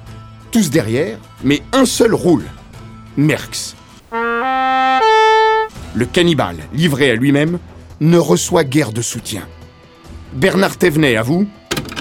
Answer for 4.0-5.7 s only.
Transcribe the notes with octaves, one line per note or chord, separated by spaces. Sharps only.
A#3
C4
A4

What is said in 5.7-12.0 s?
le cannibale livré à lui-même, ne reçoit guère de soutien. Bernard Thévenet, à vous